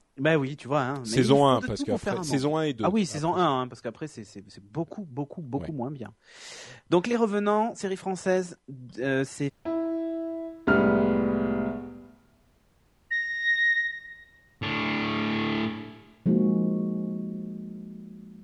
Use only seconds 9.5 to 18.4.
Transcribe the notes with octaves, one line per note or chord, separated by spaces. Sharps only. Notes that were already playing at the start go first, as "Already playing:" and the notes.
E4
C2 A2 G3 G#3 B3 F6
A#6
A2 D4
F3 G#3 A#3 D#4 F#4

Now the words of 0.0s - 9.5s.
bah oui, tu vois. Hein, saison 1, parce qu'après, saison 1 et 2. Ah oui, saison 1, hein, parce qu'après, c'est, c'est, c'est beaucoup, beaucoup, beaucoup moins bien. Donc, Les Revenants, série française, euh, c'est